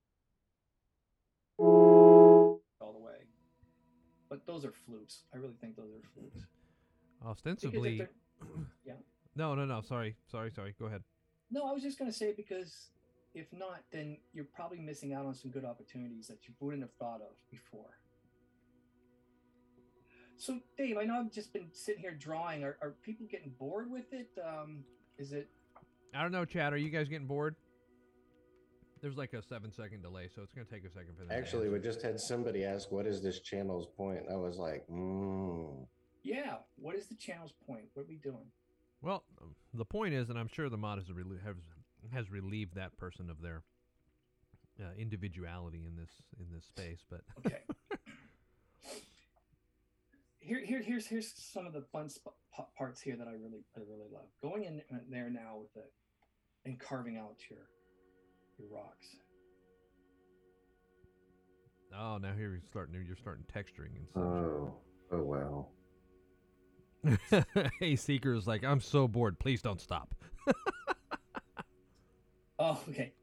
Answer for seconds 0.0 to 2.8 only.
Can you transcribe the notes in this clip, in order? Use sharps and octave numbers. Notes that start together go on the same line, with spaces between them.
F3 E4 G#4